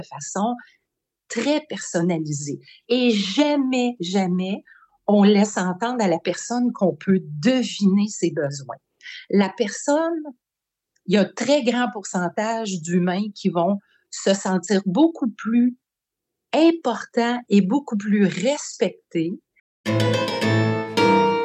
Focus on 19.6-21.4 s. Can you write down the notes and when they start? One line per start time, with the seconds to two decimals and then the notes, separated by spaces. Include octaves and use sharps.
19.86 A2 E3 C5
20.00 B4
20.13 C5
20.28 A#4
20.41 A2 E3 A4
20.97 G2 E3 A#4